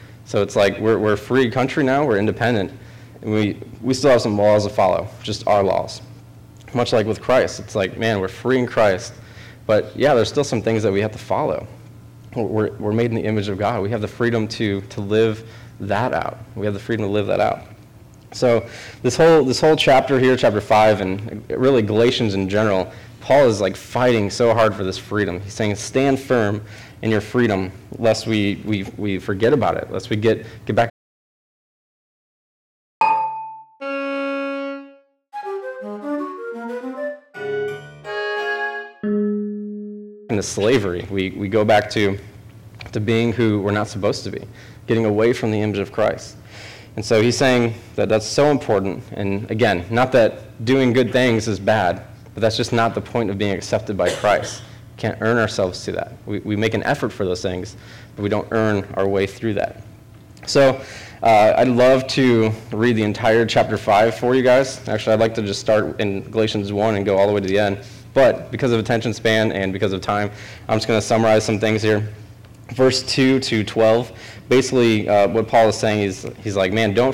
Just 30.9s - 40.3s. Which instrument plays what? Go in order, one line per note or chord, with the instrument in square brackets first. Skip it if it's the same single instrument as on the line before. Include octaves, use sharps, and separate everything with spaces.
[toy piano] A5
[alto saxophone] C#4
[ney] G#5
G4
C5
G#3
D4
F#4
A#4
A#3
B4
C4
D5
[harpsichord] G#2 C#3 G3 [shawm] F#5
[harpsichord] D2 C6 D6
[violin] G#4 [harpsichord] A#4 [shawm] C#5 [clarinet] D#5
[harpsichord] A#3 F4 F5 [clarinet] G#5
[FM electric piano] G#3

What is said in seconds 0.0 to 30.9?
So it's like we're, we're a free country now; we're independent, and we we still have some laws to follow, just our laws. Much like with Christ, it's like, man, we're free in Christ, but yeah, there's still some things that we have to follow. We're, we're made in the image of God. We have the freedom to, to live that out. We have the freedom to live that out. So this whole this whole chapter here, chapter five, and really Galatians in general, Paul is like fighting so hard for this freedom. He's saying, "Stand firm in your freedom, lest we we, we forget about it, lest we get get back